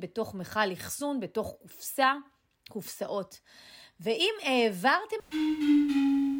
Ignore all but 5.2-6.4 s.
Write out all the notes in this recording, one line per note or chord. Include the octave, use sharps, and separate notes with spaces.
D#4
D4
C#4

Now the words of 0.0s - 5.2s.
בתוך מכל אחסון, בתוך קופסה, קופסאות. ואם העברתם